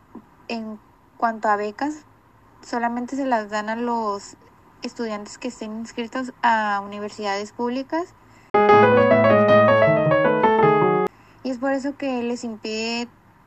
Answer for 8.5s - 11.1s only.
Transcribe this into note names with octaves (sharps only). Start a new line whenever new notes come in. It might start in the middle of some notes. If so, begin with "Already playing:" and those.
G#3 G#4
A2 G#4
B4
B3
C#5
A2 E5
C#5
G#3 D#5
A2 D#5
A3 C#5
D#3 E5
D#5
D#3
C#5
A3 B4
A3 A4
A4
D#3 G#4
F#3